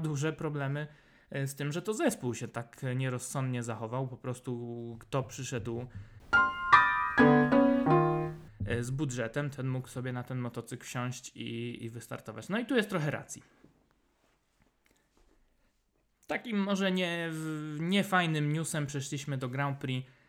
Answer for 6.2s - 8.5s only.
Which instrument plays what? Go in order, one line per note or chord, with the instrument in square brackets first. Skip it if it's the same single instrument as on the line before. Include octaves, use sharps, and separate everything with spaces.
[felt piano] C6 F6
B5 D6 D#6 G6 A6 A#6
D3 B3 G#6
B3 C#4
D#3 F4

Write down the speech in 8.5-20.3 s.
z budżetem, ten mógł sobie na ten motocykl wsiąść i, i wystartować. No i tu jest trochę racji. Takim może nie, nie fajnym newsem przeszliśmy do Grand Prix